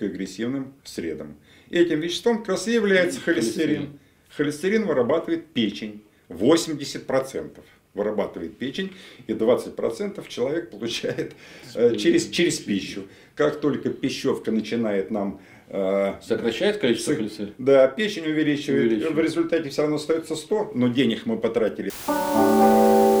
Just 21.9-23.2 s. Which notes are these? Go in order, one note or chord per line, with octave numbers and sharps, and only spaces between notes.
F#3 D4
A2 D4 G4
G4 B4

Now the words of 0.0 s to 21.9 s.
агрессивным средам. И этим веществом как раз и является холестерин. Холестерин вырабатывает печень 80% вырабатывает печень, и 20% человек получает э, через, через пищу. Как только пищевка начинает нам э, Сокращает количество холестерина? Да, печень увеличивает. увеличивает. В результате все равно остается 100, но денег мы потратили